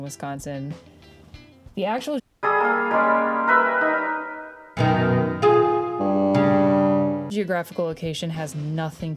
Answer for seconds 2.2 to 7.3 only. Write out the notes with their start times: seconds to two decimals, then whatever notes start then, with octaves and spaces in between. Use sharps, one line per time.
2.43 G3 G#4 A4 D#6
2.60 A#3 F5
2.91 G3 G#3 C#4 D5
3.47 A#4 B4 E5
3.81 D#4
4.77 F#2 B2 D#3
5.42 F4 G#4
6.00 G2
6.34 C#3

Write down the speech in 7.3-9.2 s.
geographical location has nothing